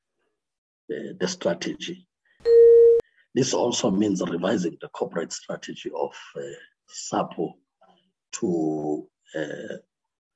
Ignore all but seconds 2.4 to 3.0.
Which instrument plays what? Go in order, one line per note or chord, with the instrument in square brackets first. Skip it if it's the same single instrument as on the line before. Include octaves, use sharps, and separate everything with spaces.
[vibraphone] A#4